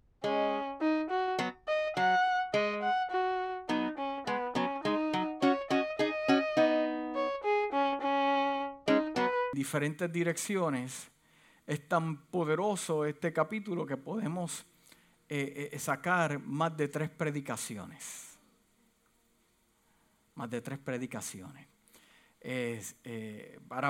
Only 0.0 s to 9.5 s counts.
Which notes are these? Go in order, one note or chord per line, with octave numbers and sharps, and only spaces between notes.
G#3 C#4
D#4
F#4
F#3 B3
D#5
F#3 F#5
G#3 D#5
F#5
F#4
F#3 B3 D#4
C#4
G#3 B3
F#3 B3 C#4
G#3 D#4
F#3
C#4 F#4 C#5
C#4 F#4 D#5
D#4 G#4 D#5
C#4 F#4
B3 D#4
C#5
G#4
C#4
C#4
G#3 C#4 D#4
F#3 B3 B4